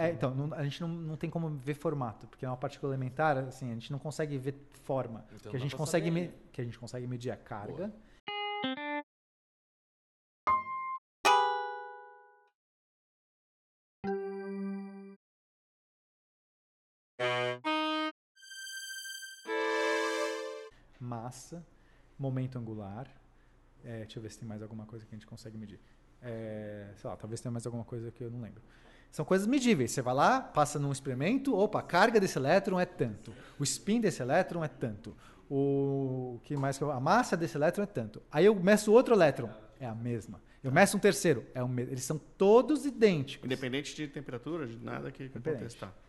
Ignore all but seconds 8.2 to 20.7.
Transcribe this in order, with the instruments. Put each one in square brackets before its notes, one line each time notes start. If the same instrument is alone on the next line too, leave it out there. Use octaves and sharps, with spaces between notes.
[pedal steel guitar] G#4
C4
D4
[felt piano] C6
[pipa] G4 G#4 B4
[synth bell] G3 G4
[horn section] B2
D#4
[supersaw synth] G6
[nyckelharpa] E4 A4 [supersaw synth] C5 D5